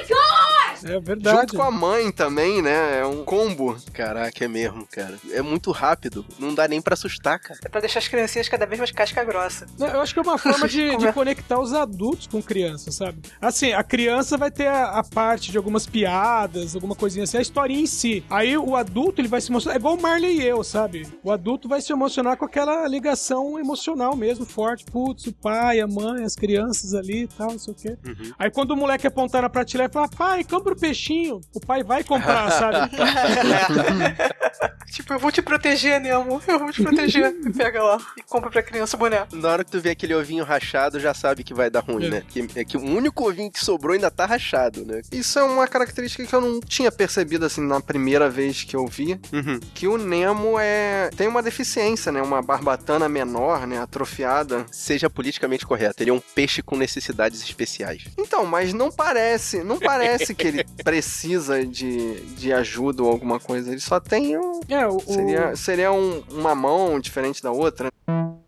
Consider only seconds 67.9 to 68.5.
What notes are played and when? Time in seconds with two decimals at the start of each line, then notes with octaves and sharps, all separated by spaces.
68.08 E3